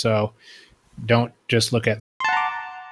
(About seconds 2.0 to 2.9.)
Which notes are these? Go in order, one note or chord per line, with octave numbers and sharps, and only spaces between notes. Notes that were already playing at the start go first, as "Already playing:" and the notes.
F#5 A5 A#5 C6 D6